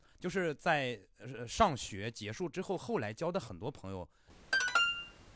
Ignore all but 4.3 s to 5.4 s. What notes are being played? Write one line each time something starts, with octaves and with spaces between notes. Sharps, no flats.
G6
F#6
B5
F6